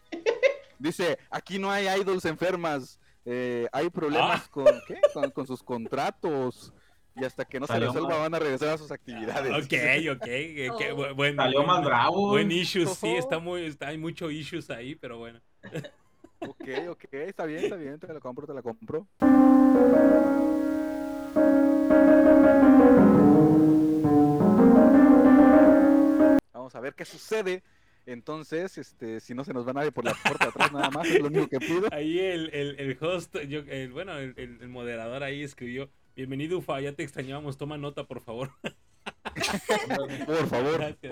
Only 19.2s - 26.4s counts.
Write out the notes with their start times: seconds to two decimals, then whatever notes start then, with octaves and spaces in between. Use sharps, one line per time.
19.22 C4 D4
19.75 B3 C#4
19.93 C#4 D#4
20.10 C#4 D#4
21.36 C#4 D#4
21.90 C#4 D#4
22.07 C#4 D#4
22.25 C#4 D#4
22.43 C#4 D#4
22.62 C4 D4
22.79 B3 C#4
22.97 F#3 G#3
23.15 D3
23.34 D#3
23.51 D#3
24.04 D3
24.40 F#3 G#3
24.58 A#3 C4
24.76 C#4 D#4
24.94 C4 D4
25.12 B3 C#4
25.25 C4 D4
25.38 C4 D4
25.52 C#4 D#4
25.65 C#4 D#4
26.19 C#4 D#4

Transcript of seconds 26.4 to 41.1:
Vamos a ver qué sucede. Entonces, este, si no se nos va nadie por la puerta atrás nada más, es lo único que pido. Ahí el, el, el host, yo, el, bueno, el, el- moderador ahí escribió, bienvenido Ufa, ya te extrañábamos, toma nota, por favor. Por favor, Gracias.